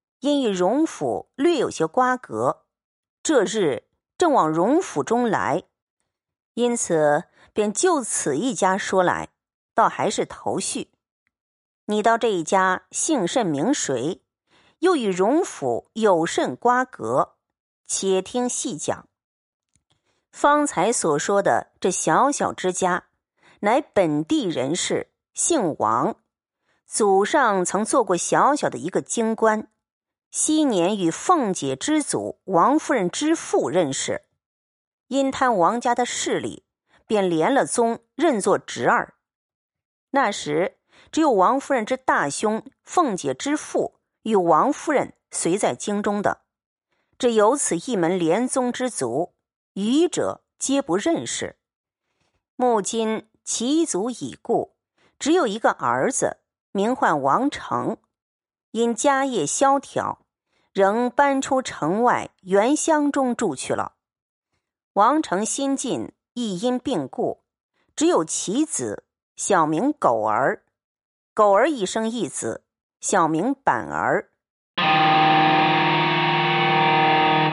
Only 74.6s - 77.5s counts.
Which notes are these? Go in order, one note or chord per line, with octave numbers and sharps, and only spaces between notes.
D#3 F3